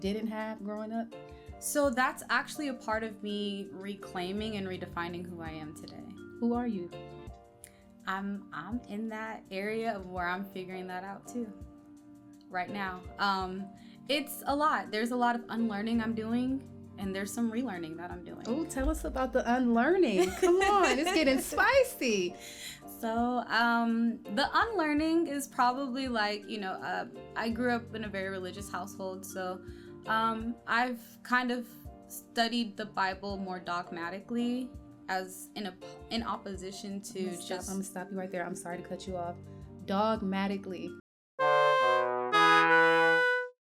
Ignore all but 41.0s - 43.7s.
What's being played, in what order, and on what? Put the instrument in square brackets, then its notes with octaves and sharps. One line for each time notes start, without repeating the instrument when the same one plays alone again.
[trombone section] D3 [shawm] C5
[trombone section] B2
[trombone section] E3 [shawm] G#4
[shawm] B4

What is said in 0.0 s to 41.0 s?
didn't have growing up? So that's actually a part of me reclaiming and redefining who I am today. Who are you? I'm I'm in that area of where I'm figuring that out too. Right now. Um it's a lot. There's a lot of unlearning I'm doing and there's some relearning that I'm doing. Oh, tell us about the unlearning. Come on, it's getting spicy. So, um, the unlearning is probably like, you know, uh, I grew up in a very religious household, so um, I've kind of studied the Bible more dogmatically as in a in opposition to Stop, just I'm gonna stop you right there. I'm sorry to cut you off. Dogmatically.